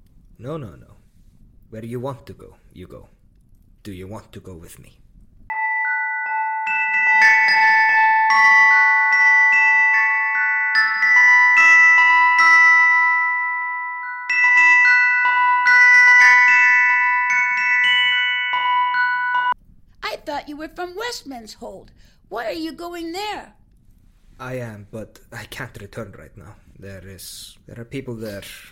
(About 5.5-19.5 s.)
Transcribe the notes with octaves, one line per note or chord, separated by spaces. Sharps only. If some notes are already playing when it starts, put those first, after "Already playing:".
Already playing: A5 B6
F#6
A5
F#6 B6 E7
B6 E7
A5
A6 C#7
A5 A6
A5
C#6 B6
F#6
A5 B6
A5 B6 E7
C#6 A6 C#7
F#6 B6
E6 A6
B6
B5
E6 B6 E7
B5
E6 B6
B5
E6
B5
F#6
B6 E7
B5
B6 E7
F#6
B5
F#6 B6
B6
B5
A6 C#7
F#6 B6 E7
B5
F#6 A6 C#7
B6 E7
B5
C#7 F#7
F#6
B5
F#6
B5